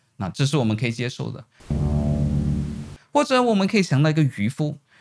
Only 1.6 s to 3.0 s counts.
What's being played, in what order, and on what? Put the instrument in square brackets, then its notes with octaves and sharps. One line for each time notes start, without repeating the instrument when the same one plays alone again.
[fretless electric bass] F#1 D2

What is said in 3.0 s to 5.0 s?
或者我们可以想到一个渔夫，